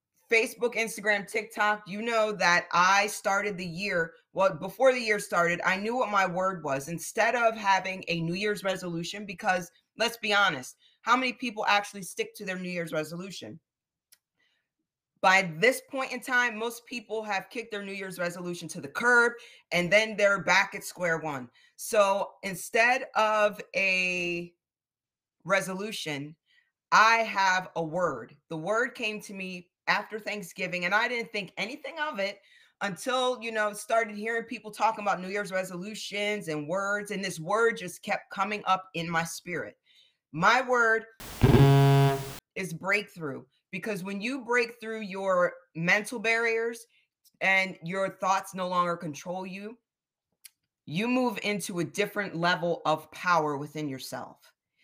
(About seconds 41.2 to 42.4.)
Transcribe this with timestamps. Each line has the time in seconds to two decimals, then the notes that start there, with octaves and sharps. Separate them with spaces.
41.43 B2
41.48 C#3
41.54 A#2
41.59 C#3